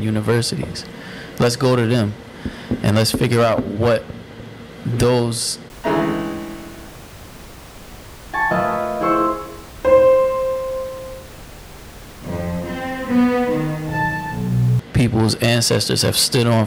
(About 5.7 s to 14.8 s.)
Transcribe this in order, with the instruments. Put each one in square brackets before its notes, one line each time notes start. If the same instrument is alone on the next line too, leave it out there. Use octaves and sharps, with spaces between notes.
[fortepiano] C#2 D3 E3 G#3 A3 A#5
[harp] G#5 A5 C#6
A3 F4 A#4 B4 D#5 E5
E4 G#4 C5 C#6 E6
[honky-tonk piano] C5
[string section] F2
C4
B3
D#3
A5
B1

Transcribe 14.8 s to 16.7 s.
people's ancestors have stood on